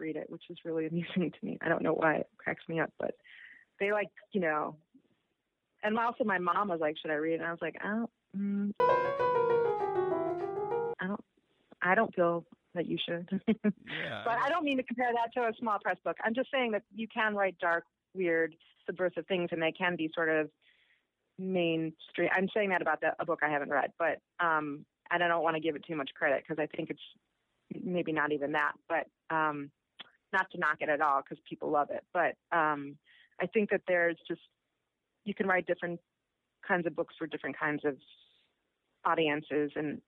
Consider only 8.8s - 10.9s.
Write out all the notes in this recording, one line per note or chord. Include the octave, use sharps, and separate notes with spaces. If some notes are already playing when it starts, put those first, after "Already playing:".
Already playing: A#4 B4
C5
C#5
B4
A#4
A#4
G#4
G4
F#4
E4
F4
G4
G#4
A#4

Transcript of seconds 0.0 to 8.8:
read it, which is really amusing to me. I don't know why it cracks me up, but they like you know. And also, my mom was like, "Should I read it?" And I was like, "I don't, mm,